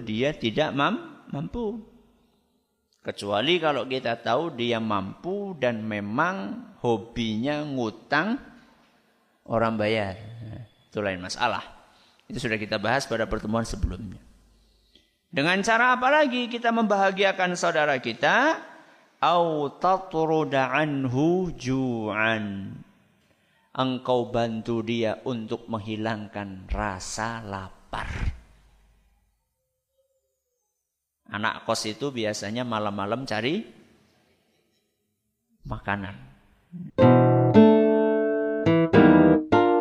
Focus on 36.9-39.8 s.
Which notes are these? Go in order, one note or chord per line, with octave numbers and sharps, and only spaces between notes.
B2 E3 D4 C5
A3 D4
E3
D#2 E3 G3 G#3 A#3 B3
D4 F4 A#4